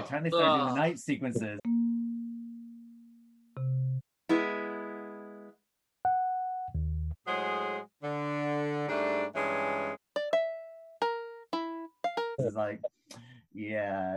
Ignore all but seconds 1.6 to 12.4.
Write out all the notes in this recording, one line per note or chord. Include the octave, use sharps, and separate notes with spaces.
A#3
C3
G#3 B3 E4
F#5
D#2
A2 F#3 G#3 G#4 C5
D3
G#2 G3 A3 D4
G2 E3 G#3 C#4
D5
E5
A#4
E4
F5
A#4